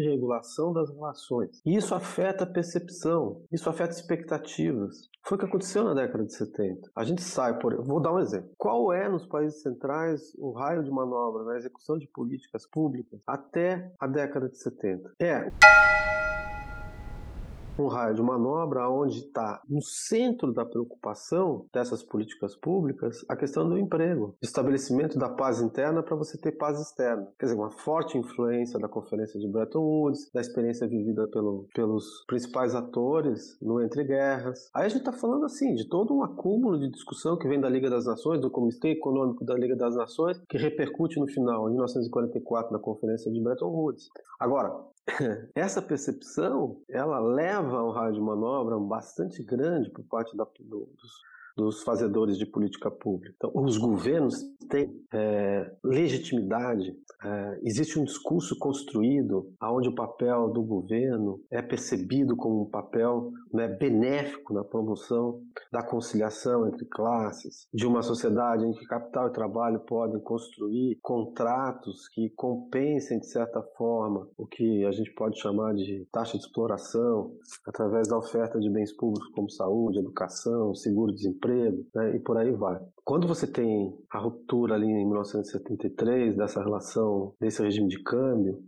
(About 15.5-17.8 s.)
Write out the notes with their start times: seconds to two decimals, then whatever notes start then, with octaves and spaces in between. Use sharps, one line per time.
15.62 D#5 G#5 F6 B6